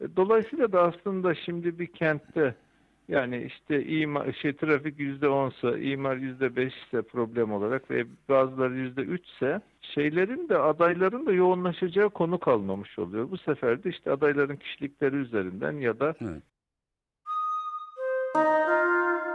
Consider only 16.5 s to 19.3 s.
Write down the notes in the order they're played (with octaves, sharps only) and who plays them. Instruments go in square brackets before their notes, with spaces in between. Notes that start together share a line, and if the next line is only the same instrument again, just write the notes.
[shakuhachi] D#6
C5
[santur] D#4 [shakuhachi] D#5
[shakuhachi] F4